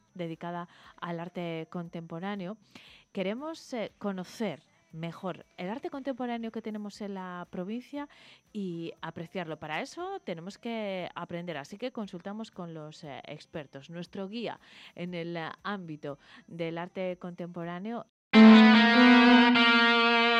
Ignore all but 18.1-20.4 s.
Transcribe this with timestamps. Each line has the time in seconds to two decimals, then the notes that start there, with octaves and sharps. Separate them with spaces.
18.34 A3 C4
18.45 A#3
18.54 B3
18.75 A#3
18.95 B3
19.56 A#3